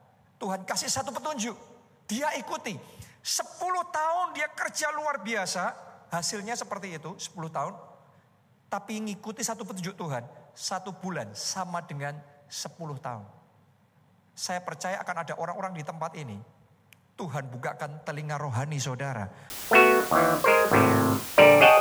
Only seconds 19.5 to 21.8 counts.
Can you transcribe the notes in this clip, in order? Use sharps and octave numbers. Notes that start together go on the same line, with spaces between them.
A3 B3 F#4
D#2 E3
G#3 A#4 C5
G#1 A2 C3
A#1 D3 G3 D5 A#5
G#4 C#5 D#5 F#5 G5 A5